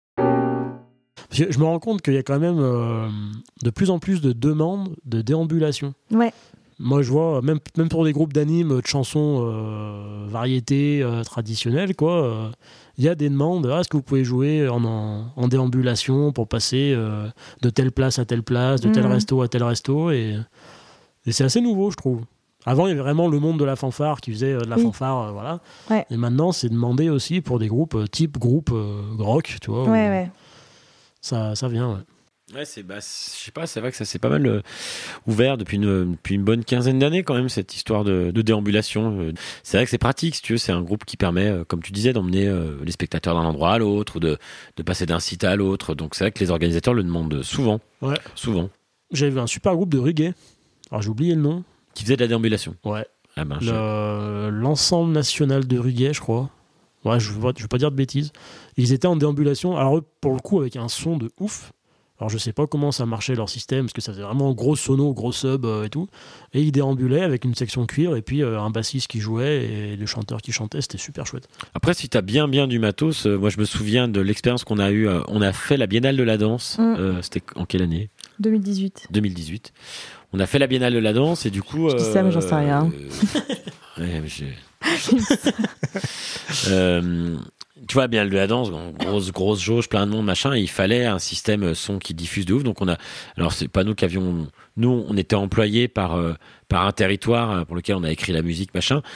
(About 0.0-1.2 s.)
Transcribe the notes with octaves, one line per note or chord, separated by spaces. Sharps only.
B2 A#3 C#4 G4